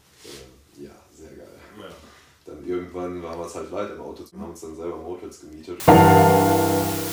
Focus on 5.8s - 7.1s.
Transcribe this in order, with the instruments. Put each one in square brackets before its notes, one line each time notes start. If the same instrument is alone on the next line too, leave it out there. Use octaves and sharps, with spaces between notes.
[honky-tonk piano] G2 E3 A#4 F5 F#5 A5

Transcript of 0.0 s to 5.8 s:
Äh, Ja, sehr geil. Ja. Dann irgendwann waren wir es halt leid im Auto, haben uns dann selber Motels gemietet